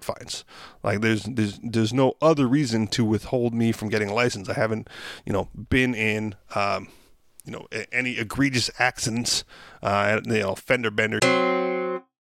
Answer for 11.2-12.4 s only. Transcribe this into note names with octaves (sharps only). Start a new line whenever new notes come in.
F#3 C4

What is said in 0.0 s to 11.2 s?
fines. Like there's there's there's no other reason to withhold me from getting a license. I haven't, you know, been in um, you know any egregious accidents, uh, you know fender bender